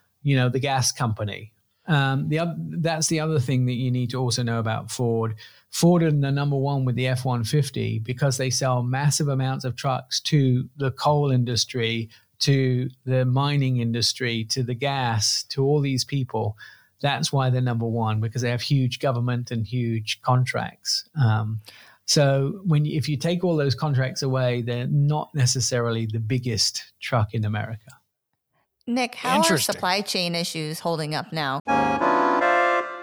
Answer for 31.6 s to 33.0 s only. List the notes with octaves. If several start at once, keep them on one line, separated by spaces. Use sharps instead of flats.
D#2 G#2 A#3 C#4 G#5
F#3 B3 C#4 D4 E4 F4
F4 C5 D5 E5 F5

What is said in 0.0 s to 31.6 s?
you know, the gas company. Um, the other, that's the other thing that you need to also know about Ford. Ford are the number one with the F one fifty because they sell massive amounts of trucks to the coal industry, to the mining industry, to the gas, to all these people. That's why they're number one because they have huge government and huge contracts. Um, so when if you take all those contracts away, they're not necessarily the biggest truck in America. Nick, how are supply chain issues holding up now?